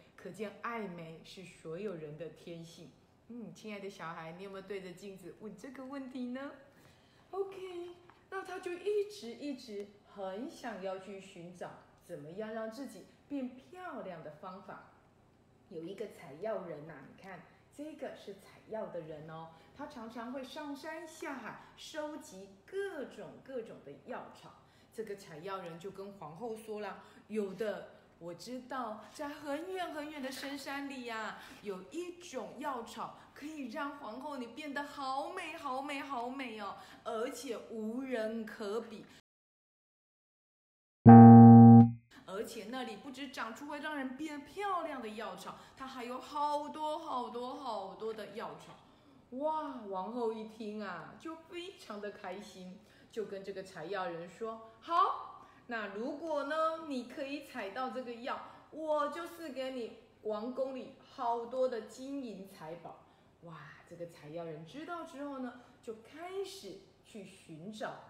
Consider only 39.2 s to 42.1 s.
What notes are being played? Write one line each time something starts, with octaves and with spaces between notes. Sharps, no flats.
A#2 A#3 G5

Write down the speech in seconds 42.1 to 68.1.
而且那里不止长出会让人变漂亮的药草，它还有好多好多好多的药草。哇！王后一听啊，就非常的开心，就跟这个采药人说：“好，那如果呢，你可以采到这个药，我就赐给你王宫里好多的金银财宝。”哇！这个采药人知道之后呢，就开始去寻找